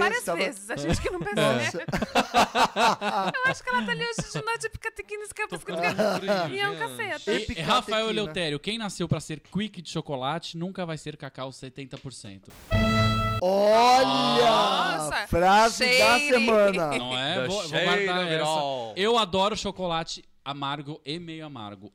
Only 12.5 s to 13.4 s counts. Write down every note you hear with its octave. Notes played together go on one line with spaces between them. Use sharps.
F#1 A2 A3 E5